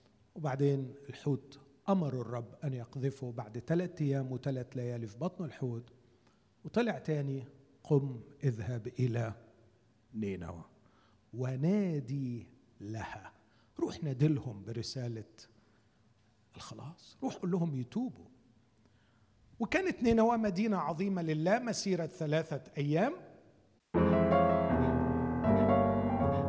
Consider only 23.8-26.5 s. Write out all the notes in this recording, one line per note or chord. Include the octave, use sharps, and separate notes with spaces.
F2 E3 G#3 C4
E5
C#5 F5
E5
E1 E2 C3
G1 G2 G3 A#3 E5
E5
C#5 F5
G5
G1 F2 C#3 C#5 F5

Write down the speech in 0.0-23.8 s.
وبعدين الحوت أمر الرب أن يقذفه بعد ثلاثة أيام وثلاث ليالي في بطن الحوت. وطلع تاني قم اذهب إلى نينوى. ونادي لها. روح نادلهم برسالة الخلاص. روح قول لهم يتوبوا. وكانت نينوى مدينة عظيمة لله مسيرة ثلاثة أيام.